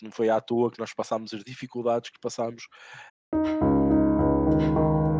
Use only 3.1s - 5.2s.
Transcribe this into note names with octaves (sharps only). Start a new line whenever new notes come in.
D#4
C#2
D#4
C#2
D#3
D#3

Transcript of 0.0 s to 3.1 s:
Não foi à toa que nós passámos as dificuldades que passámos